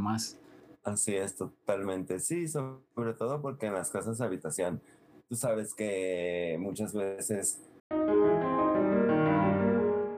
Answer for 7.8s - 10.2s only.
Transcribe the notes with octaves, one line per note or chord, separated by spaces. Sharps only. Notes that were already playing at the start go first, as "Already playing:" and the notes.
D#4
G#3
E3
C4
D#4
G3
A#3
D#3
G2
G3
A#3
G#3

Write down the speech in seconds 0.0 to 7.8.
más. Así es, totalmente. Sí, sobre todo porque en las casas de habitación, tú sabes que muchas veces